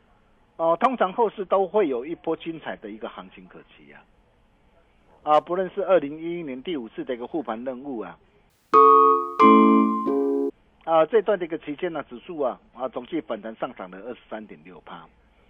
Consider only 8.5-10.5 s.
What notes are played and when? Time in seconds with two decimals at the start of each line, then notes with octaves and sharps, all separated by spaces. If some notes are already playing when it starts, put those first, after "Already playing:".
8.73 C#4 F4 A4 C#6 D#6
9.39 A3 C#4 E4 A4 C6 D6
10.06 C#4 F4 G#4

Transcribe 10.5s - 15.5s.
啊，这段的一个期间呢，指数啊啊总计反弹上涨了二十三点六趴。